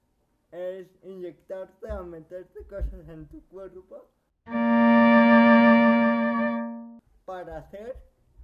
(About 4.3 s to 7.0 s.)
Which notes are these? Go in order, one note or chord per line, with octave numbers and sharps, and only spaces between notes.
A#3 D5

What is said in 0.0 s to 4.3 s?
es inyectarte o meterte cosas en tu cuerpo